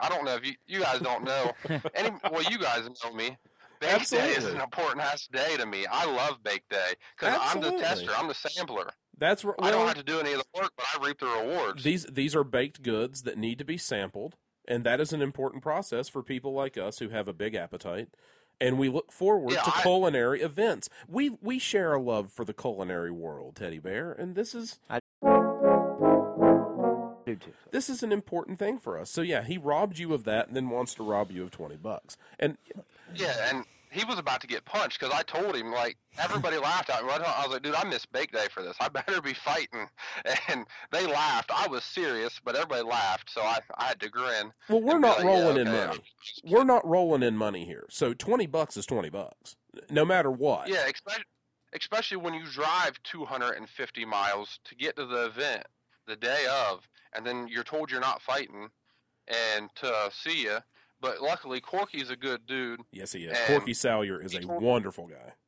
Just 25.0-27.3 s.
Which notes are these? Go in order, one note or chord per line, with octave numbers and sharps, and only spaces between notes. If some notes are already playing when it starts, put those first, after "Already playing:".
F3 A3 C#4
F3 G#3 C#4
G#2 D#3 G#3 C4 E4
A2 E3 G#3 C4 E4
B2 F#3 A#3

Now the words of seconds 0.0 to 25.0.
I don't know if you you guys don't know any. Well, you guys know me. Bake day is an important ass day to me. I love bake day because I'm the tester. I'm the sampler. That's r- I don't have to do any of the work, but I reap the rewards. these these are baked goods that need to be sampled, and that is an important process for people like us who have a big appetite. And we look forward Yeah, to I- culinary events. We we share a love for the culinary world, Teddy Bear, and this is I